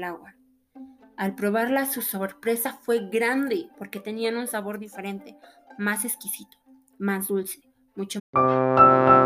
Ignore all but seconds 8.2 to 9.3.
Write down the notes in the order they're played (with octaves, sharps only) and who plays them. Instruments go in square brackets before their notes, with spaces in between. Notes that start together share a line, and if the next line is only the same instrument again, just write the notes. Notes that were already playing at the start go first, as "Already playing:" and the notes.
[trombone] C3 [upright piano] D6
[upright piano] E6
E6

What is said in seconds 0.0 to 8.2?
agua. Al probarla su sorpresa fue grande porque tenían un sabor diferente, más exquisito, más dulce, mucho